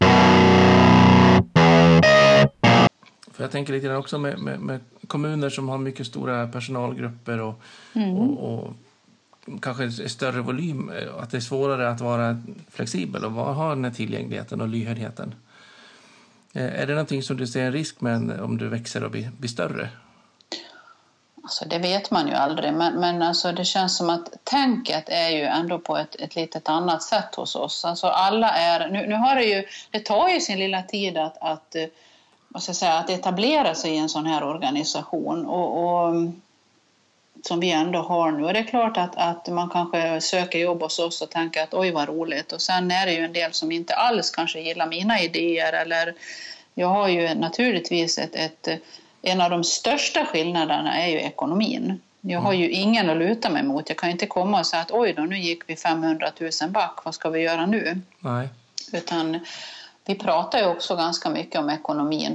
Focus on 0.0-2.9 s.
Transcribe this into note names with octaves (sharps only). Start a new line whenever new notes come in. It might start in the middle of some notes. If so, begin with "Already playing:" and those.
F#2 B2
E2
C#2 D#5
B1 A#2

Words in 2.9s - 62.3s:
För jag tänker lite grann också med, med, med kommuner som har mycket stora personalgrupper och, Mm. och, och kanske större volym, eh, att det är svårare att vara flexibel och ha den här tillgängligheten och lyhördheten. Eh, Är det någonting som du ser en risk med om du växer och blir, blir större? Alltså det vet man ju aldrig, men, men alltså det känns som att tänket är ju ändå på ett, ett litet annat sätt hos oss. Alltså alla är, nu, nu har det ju, det tar ju sin lilla tid att, att, eh, vad ska jag säga, att etablera sig i en sån här organisation och, och mm, som vi ändå har nu. Och det är klart att, att man kanske söker jobb hos oss och tänker att oj vad roligt och sen är det ju en del som inte alls kanske gillar mina idéer eller jag har ju naturligtvis ett, ett en av de största skillnaderna är ju ekonomin. Jag har ju ingen att luta mig mot. Jag kan inte komma och säga att oj då, nu gick vi 500 000 back, vad ska vi göra nu? Nej. Utan vi pratar ju också ganska mycket om ekonomin.